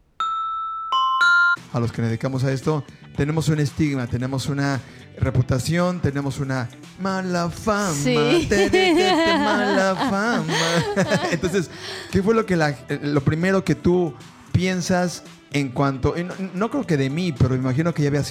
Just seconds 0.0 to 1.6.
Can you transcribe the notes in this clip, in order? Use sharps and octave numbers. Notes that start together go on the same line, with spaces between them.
E6
C6
F6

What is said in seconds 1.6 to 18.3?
a los que nos dedicamos a esto, tenemos un estigma, tenemos una reputación, tenemos una mala fama, Sí. te- te- te- mala fama. Entonces, ¿qué fue lo que la- eh, lo primero que tú piensas en cuanto, no, no creo que de mí, pero me imagino que ya habías